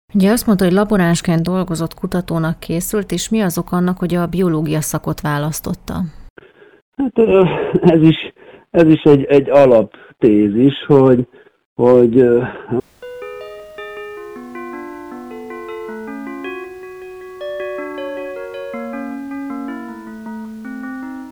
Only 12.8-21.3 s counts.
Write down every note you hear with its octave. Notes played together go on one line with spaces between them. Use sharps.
B4
G#4
D#5
D#5
G#4
G#4
F4
B3
F4
D4
F4
B3
A4
F4
A4
A3
C#4
F4
F#4
F#4
F#4
F#4
F#4
D5
F#4
D4
C#5
F#4
A#4
C#5
A#3
C#4
C#4
C#4
A#3
E4
A3
A3
A3
A3
C4
C4
D#4